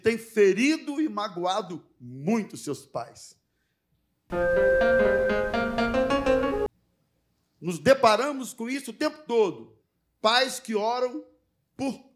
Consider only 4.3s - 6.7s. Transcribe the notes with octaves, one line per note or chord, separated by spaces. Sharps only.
F3 C5
G3
A#3
G#3
G3
G#3
A#3
A#3
C4
C#4
C4 A#4
C#4
G#4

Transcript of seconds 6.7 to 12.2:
Nos deparamos com isso o tempo todo. Pais que oram por